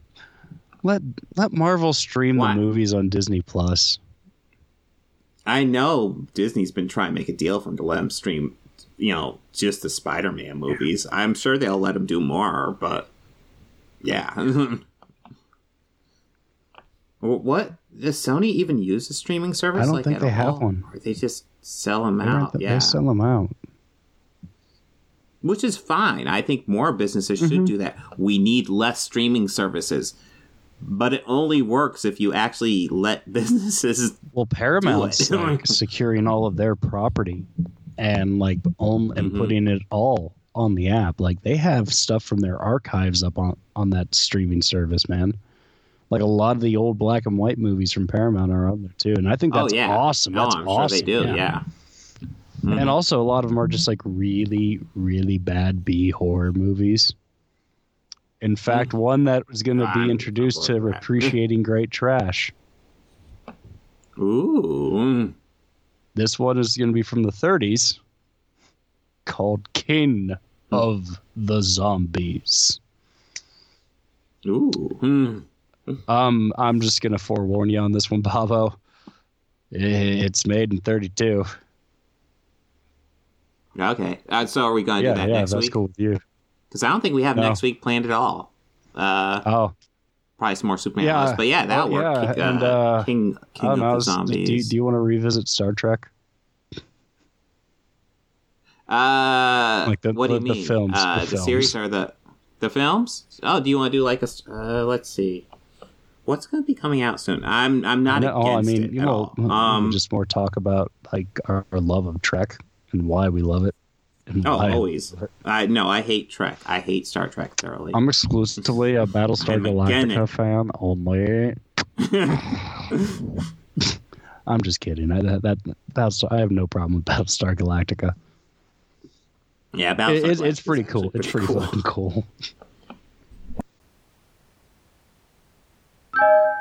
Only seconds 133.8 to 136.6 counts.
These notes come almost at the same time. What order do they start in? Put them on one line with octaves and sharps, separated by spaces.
E6 G6 G#5 D#5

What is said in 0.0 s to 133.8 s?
let let Marvel stream Why? the movies on Disney Plus. I know Disney's been trying to make a deal for them to let them stream, you know, just the Spider-Man movies. I'm sure they'll let them do more, but yeah. What does Sony even use a streaming service? I don't like, think they have all? one. Or they just sell them They out. them- yeah, They sell them out. which is fine. I think more businesses Mm-hmm. should do that. We need less streaming services, but it only works if you actually let businesses. Well, Paramount's like securing all of their property and like on and Mhm. putting it all on the app. Like they have stuff from their archives up on on that streaming service, man. Like a lot of the old black and white movies from Paramount are on there too, and I think that's oh yeah, awesome. Oh, That's I'm awesome. sure they do. Yeah. Mhm. And also, a lot of them are just like really, really bad B horror movies. In fact, one that was going to be introduced to on board with that. appreciating great trash. Ooh. This one is going to be from the 30s, called King of the Zombies. Ooh. Hmm. Um, I'm just going to forewarn you on this one, Pavo. It's made in 32. Okay. Uh, so are we going to Yeah, do that yeah, next that's week? cool with you. Because I don't think we have No. next week planned at all. Uh, Oh, probably some more Superman Yeah. but yeah, that'll Oh, work. yeah, King, and, uh, uh, King, King don't know. of the Zombies. do you, do you want to revisit Star Trek? uh, Like the- what do you the- the mean? films, Uh, the the, series films. or the the films? Oh, do you want to do like a? Uh, let's see. What's going to be coming out soon? I'm I'm not No, against I mean, it you at know, all. Um, just more talk about like our, our love of Trek and why we love it. And oh, why- always. I no, I hate Trek. I hate Star Trek thoroughly. I'm exclusively a Battlestar Galactica fan only. I'm just kidding. I, that, that that's I have no problem with Battlestar Galactica. yeah, It, Battlestar it's, it's pretty cool. actually It's pretty fucking cool.